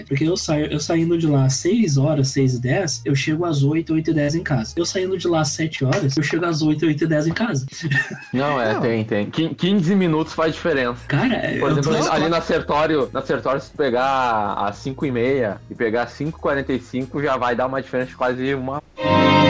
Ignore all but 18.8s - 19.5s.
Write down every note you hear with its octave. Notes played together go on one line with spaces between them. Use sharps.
G2 D3 F3 C4 D#4 C5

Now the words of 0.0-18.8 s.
Porque eu saio, eu saindo de lá às 6 horas, 6 e 10, eu chego às 8, 8 e 10 em casa. Eu saindo de lá às 7 horas, eu chego às 8, 8 e 10 em casa. Não, é, Não. tem, tem. Quin- 15 minutos faz diferença. Cara, Por eu exemplo, tô- ali, ali na Sertório, na Sertório, se tu pegar às 5 e meia e pegar às 5h45, já vai dar uma diferença de quase uma